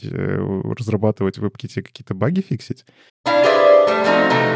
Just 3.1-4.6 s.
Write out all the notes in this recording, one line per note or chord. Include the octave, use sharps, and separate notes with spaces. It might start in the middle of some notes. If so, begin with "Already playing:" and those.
D4 E4 F5
G4 G#4 B4 C5 D5 E5
G3 A3
F3 A3 C4 D#4 F#4
C3 E3 F3 A3 D#4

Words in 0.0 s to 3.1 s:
э, разрабатывать в WebKit какие-то баги фиксить,